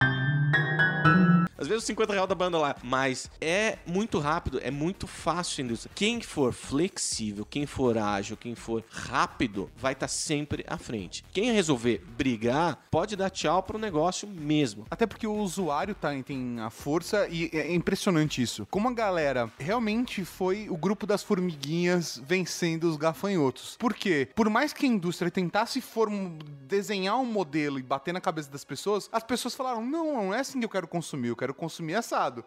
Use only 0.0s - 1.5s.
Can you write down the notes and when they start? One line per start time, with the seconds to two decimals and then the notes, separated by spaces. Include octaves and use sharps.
0.01 C3 G6 A6
0.27 D3
0.53 D#3 G#6 A#6
0.79 F#6 G#6
1.05 D#3 E6 F#6
1.14 F#3
1.22 F3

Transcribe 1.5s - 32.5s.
Às vezes os 50 reais da banda lá. Mas é muito rápido, é muito fácil a indústria. Quem for flexível, quem for ágil, quem for rápido, vai estar sempre à frente. Quem resolver brigar, pode dar tchau pro negócio mesmo. Até porque o usuário tá, tem a força e é impressionante isso. Como a galera realmente foi o grupo das formiguinhas vencendo os gafanhotos. Por quê? Por mais que a indústria tentasse form... desenhar um modelo e bater na cabeça das pessoas, as pessoas falaram: não, não é assim que eu quero consumir, eu quero consumir assado.